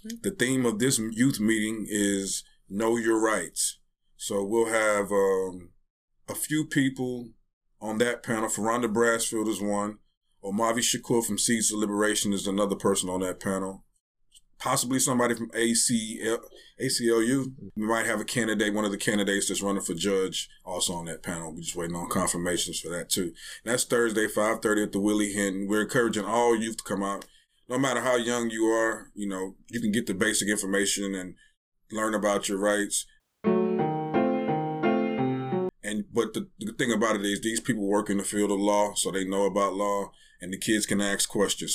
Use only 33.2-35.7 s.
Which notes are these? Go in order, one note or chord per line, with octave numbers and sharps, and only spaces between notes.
F#3 A3
D#3
A3 C4 F4
D#3
A3 C4 F4
C3
F#3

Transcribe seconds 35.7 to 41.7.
And, but the, the thing about it is these people work in the field of law, so they know about law and the kids can ask questions.